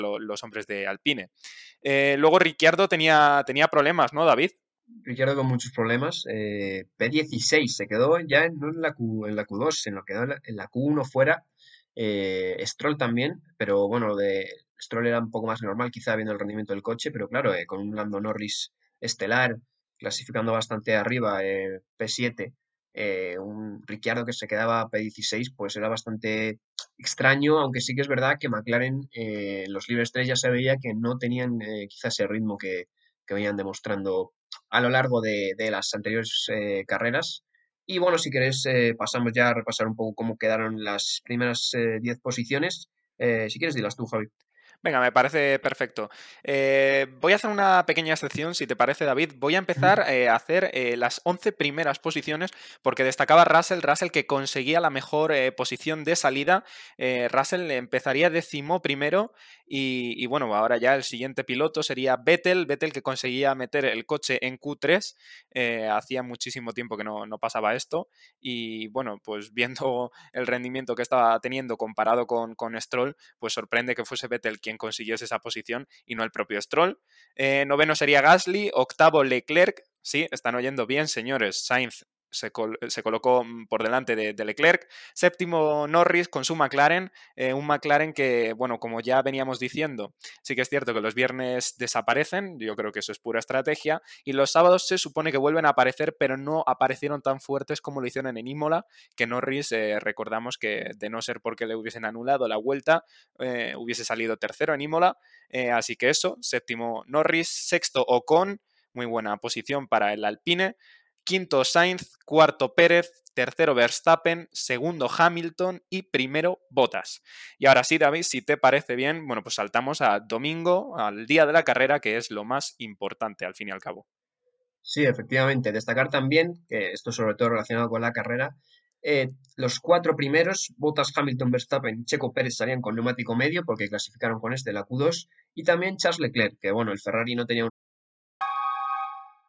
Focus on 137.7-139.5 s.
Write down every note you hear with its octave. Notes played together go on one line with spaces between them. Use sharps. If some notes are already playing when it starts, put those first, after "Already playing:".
G5 G#5 C#6 D#6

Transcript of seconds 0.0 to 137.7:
los hombres de Alpine. Eh, luego Ricciardo tenía, tenía problemas, ¿no, David? Ricciardo con muchos problemas. Eh, P16 se quedó ya en la, Q, en la Q2, sino quedó en la, Q1 fuera. Eh, Stroll también, pero bueno, de Stroll era un poco más normal, quizá viendo el rendimiento del coche, pero claro, con un Lando Norris estelar, clasificando bastante arriba, P7, eh, un Ricciardo que se quedaba P16, pues era bastante extraño, aunque sí que es verdad que McLaren eh, los libres 3 ya se veía que no tenían eh, quizás ese ritmo que, venían demostrando a lo largo de, las anteriores carreras. Y bueno, si queréis, pasamos ya a repasar un poco cómo quedaron las primeras 10 posiciones. si quieres, dilas tú, Javi. Venga, me parece perfecto. Eh, voy a hacer una pequeña excepción, si te parece, David. Voy a empezar eh, a hacer eh, las 11 primeras posiciones porque destacaba Russell, Russell que conseguía la mejor posición de salida. Russell empezaría décimo primero y, bueno, ahora ya el siguiente piloto sería Vettel, Vettel que conseguía meter el coche en Q3. hacía muchísimo tiempo que no, no, pasaba esto y bueno, pues viendo el rendimiento que estaba teniendo comparado con, con Stroll, pues sorprende que fuese Vettel quien consiguiese esa posición y no el propio Stroll. Eh, noveno sería Gasly, octavo Leclerc. Sí, están oyendo bien, señores. Sainz se, colocó mm, por delante de, Leclerc. Séptimo Norris con su McLaren, eh, un McLaren que, bueno, como ya veníamos diciendo, sí que es cierto que los viernes desaparecen, yo creo que eso es pura estrategia, y los sábados se supone que vuelven a aparecer, pero no aparecieron tan fuertes como lo hicieron en Imola, que Norris, eh, recordamos que de no ser porque le hubiesen anulado la vuelta, eh, hubiese salido tercero en Imola, así que eso, séptimo Norris, sexto Ocon, muy buena posición para el Alpine, quinto Sainz, cuarto Pérez, tercero Verstappen, segundo Hamilton y primero Bottas. Y ahora sí, David, si te parece bien, bueno, pues saltamos a domingo, al día de la carrera, que es lo más importante al fin y al cabo. Sí, efectivamente. Destacar también, que esto sobre todo relacionado con la carrera, eh, los cuatro primeros, Bottas, Hamilton, Verstappen Checo Pérez salían con neumático medio porque clasificaron con este la Q2 y también Charles Leclerc, que bueno, el Ferrari no tenía un